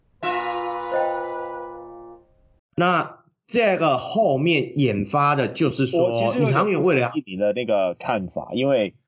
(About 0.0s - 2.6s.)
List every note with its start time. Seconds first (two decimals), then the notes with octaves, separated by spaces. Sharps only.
0.23 A#2 F4 B4 E5
0.91 C5 D#5 G5